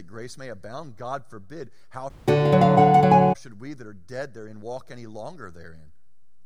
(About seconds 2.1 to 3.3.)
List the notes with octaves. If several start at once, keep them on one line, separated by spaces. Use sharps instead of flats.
D3 F#4
F5
F#3
F5
D3 F#5
F#5
F#3
G#5